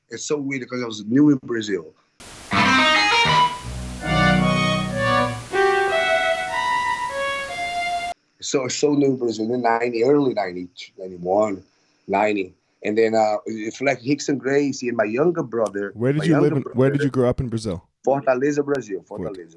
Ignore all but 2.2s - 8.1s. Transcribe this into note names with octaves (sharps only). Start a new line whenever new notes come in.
G2 A3
C4
D#4
G#4
A#4
D#2 B5
B1
B1 D#3 F#3 D5 F5 F#5
D#5 C#6
A#2 B3 C#5 D5
F#4 G4
E5 F#5
A#5 B5
C#5
F5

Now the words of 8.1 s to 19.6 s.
So so new in Brazil in the 90, early 90, 91, 90. And then uh, it's like Rickson Gracie and my younger brother. Where did you live? In, where did you grow up in Brazil? Fortaleza, Brazil. Fortaleza.